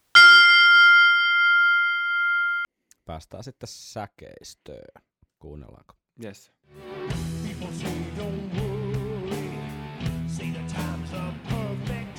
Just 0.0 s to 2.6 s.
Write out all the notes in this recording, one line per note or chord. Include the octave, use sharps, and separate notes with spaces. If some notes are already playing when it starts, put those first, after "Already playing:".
F6 C7